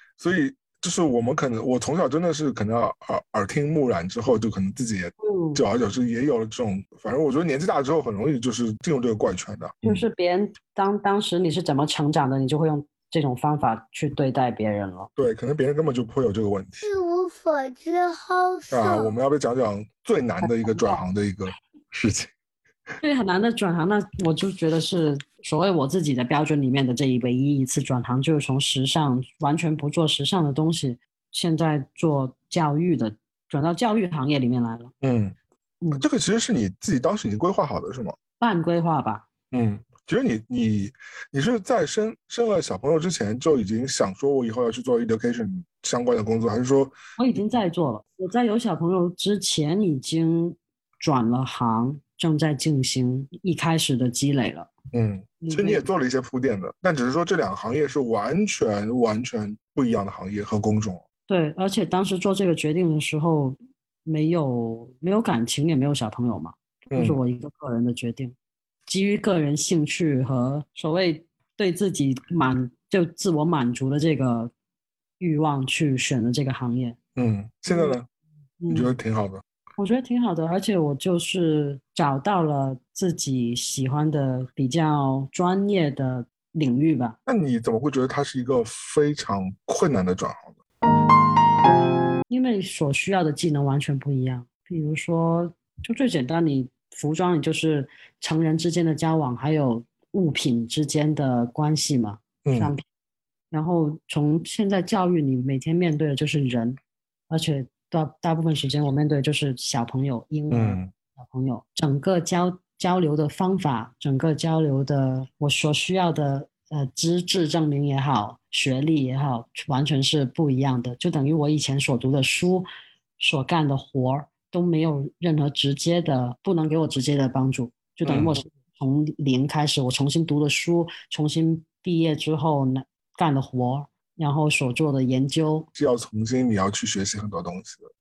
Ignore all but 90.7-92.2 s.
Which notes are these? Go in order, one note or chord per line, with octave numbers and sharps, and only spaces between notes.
G#2 D#3 A#3 A#5
C6
A#5
A#5
C3 F3 C4 G#5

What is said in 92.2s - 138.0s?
因为所需要的技能完全不一样。比如说，就最简单，你服装你就是成人之间的交往，还有物品之间的关系嘛，商嗯品。然后从现在教育，你每天面对的就是人，而且大大部分时间我面对的就是小朋友、婴儿。嗯小朋友，整个交交流的方法，整个交流的我所需要的呃资质证明也好，学历也好，完全是不一样的。就等于我以前所读的书，所干的活儿都没有任何直接的，不能给我直接的帮助。就等于我嗯是从零开始，我重新读的书，重新毕业之后呢干的活儿，然后所做的研究，是要重新你要去学习很多东西的。